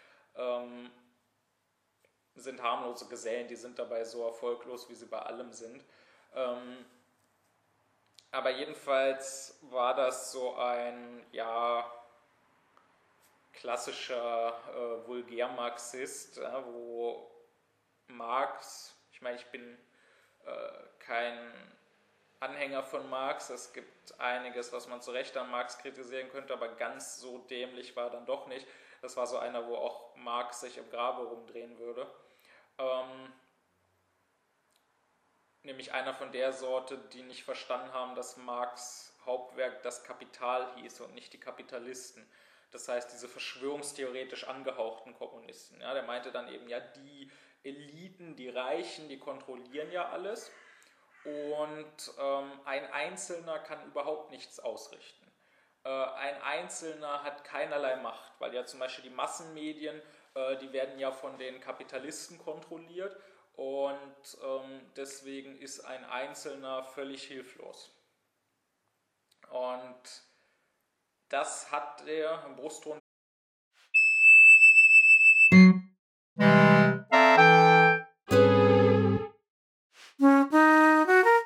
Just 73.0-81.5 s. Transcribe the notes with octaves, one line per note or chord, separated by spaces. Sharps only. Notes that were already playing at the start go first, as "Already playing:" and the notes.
E7
F#3 C7
C3 E3 G3 G#3
C4 A4 D5 E5 F5 A#5
E3 D4 A4 G5
G#2 G3 C4 C#4 G#4 A4 B4 C5
C#4
D#4
F#4
A#4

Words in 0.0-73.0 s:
Ähm, sind harmlose Gesellen, die sind dabei so erfolglos, wie sie bei allem sind. Ähm, aber jedenfalls war das so ein, ja, klassischer äh, Vulgärmarxist, ja, wo Marx, ich meine, ich bin äh, kein Anhänger von Marx, es gibt einiges, was man zu Recht an Marx kritisieren könnte, aber ganz so dämlich war dann doch nicht. Das war so einer, wo auch Marx sich im Grabe rumdrehen würde. Ähm, nämlich einer von der Sorte, die nicht verstanden haben, dass Marx Hauptwerk das Kapital hieß und nicht die Kapitalisten. Das heißt, diese verschwörungstheoretisch angehauchten Kommunisten. Ja, der meinte dann eben, ja, die Eliten, die Reichen, die kontrollieren ja alles und ähm, ein Einzelner kann überhaupt nichts ausrichten. Äh, ein Einzelner hat keinerlei Macht, weil ja zum Beispiel die Massenmedien, äh, die werden ja von den Kapitalisten kontrolliert und ähm, deswegen ist ein Einzelner völlig hilflos. Und das hat er im Brustton